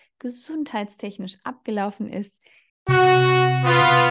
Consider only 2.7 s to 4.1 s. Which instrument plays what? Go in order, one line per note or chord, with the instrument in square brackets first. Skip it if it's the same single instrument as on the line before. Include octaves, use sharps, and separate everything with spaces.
[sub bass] C3 [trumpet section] F#4
[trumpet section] B3 F4